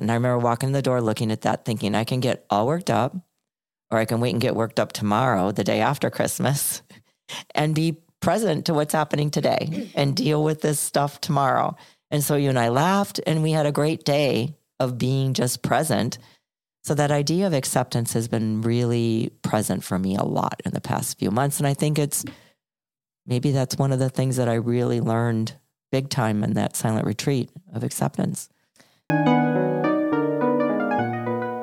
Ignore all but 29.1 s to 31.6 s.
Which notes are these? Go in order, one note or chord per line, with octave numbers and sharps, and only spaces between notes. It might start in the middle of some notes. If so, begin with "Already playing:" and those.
Already playing: D#3 D4 F#5 G#5
B3 F#5
F#3
D#4 D5
D3 A#4
B3 B4
D5
G#3
F5
G#5
A#2 F#5
D#5
A#2 B4
B4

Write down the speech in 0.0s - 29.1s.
And I remember walking in the door looking at that, thinking I can get all worked up, or I can wait and get worked up tomorrow, the day after Christmas, and be present to what's happening today and deal with this stuff tomorrow. And so you and I laughed and we had a great day of being just present. So that idea of acceptance has been really present for me a lot in the past few months. And I think it's maybe that's one of the things that I really learned big time in that silent retreat of acceptance.